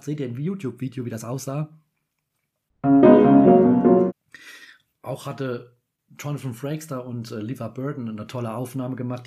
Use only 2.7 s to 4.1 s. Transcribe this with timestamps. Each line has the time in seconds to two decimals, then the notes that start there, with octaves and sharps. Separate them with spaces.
2.84 C#3
3.03 G#3 B3 D#4
3.24 C#3
3.44 F#3 A#3
3.65 B2
3.84 F#3 A#3 F4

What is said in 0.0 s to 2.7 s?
Seht ihr im YouTube-Video, wie das aussah.